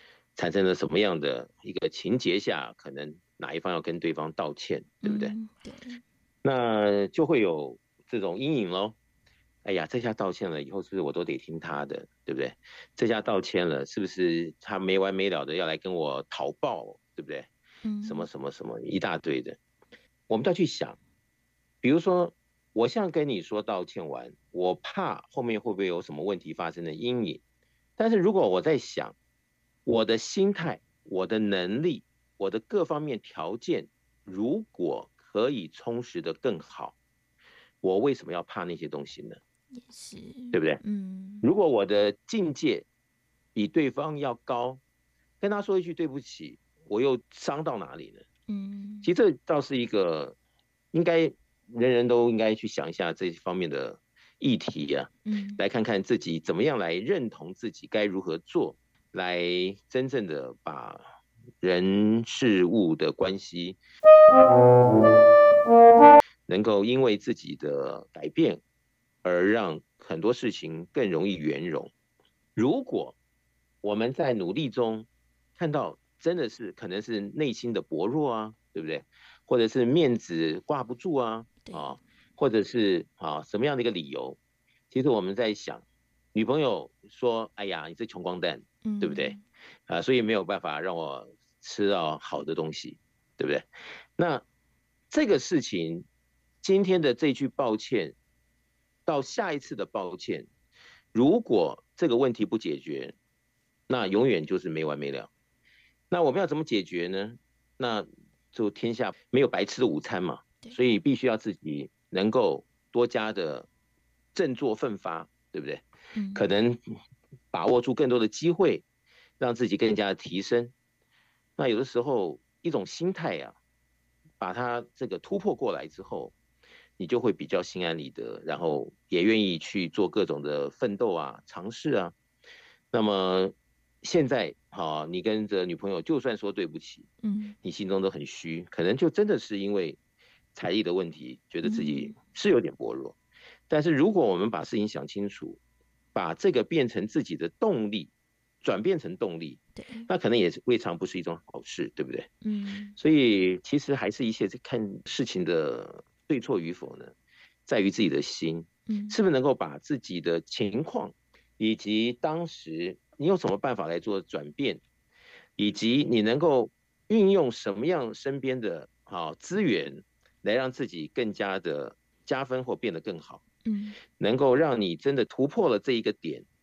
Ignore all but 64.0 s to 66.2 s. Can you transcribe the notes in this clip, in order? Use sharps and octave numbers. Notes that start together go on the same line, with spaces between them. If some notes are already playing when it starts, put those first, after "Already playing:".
D#5
C4
B2
A2
D5
A#3
D4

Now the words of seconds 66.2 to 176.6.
能够因为自己的改变而让很多事情更容易圆融。如果我们在努力中看到真的是可能是内心的薄弱啊。对不对？或者是面子挂不住啊，啊，或者是啊什么样的一个理由？其实我们在想，女朋友说：“哎呀，你这穷光蛋，对不对？啊，所以没有办法让我吃到好的东西，对不对？”那这个事情，今天的这句抱歉，到下一次的抱歉，如果这个问题不解决，那永远就是没完没了。那我们要怎么解决呢？那就天下没有白吃的午餐嘛，所以必须要自己能够多加的振作奋发，对不对？可能把握住更多的机会，让自己更加的提升。那有的时候，一种心态呀、啊，把它这个突破过来之后，你就会比较心安理得，然后也愿意去做各种的奋斗啊、尝试啊。那么现在，哈，你跟着女朋友，就算说对不起，嗯，你心中都很虚，可能就真的是因为财力的问题，觉得自己是有点薄弱。但是如果我们把事情想清楚，把这个变成自己的动力，转变成动力，对，那可能也未尝不是一种好事，对不对？嗯，所以其实还是一些看事情的对错与否呢，在于自己的心，嗯，是不是能够把自己的情况以及当时你有什么办法来做转变，以及你能够运用什么样身边的啊资源来让自己更加的加分或变得更好，嗯，能够让你真的突破了这一个点，